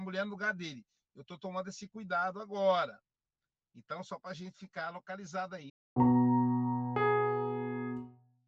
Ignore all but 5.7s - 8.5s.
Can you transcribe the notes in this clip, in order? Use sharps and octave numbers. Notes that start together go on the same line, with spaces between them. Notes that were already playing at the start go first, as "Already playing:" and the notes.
B2 A#5
G#4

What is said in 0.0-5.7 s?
a mulher no lugar dele. Eu estou tomando esse cuidado agora. Então, só para a gente ficar localizado aí.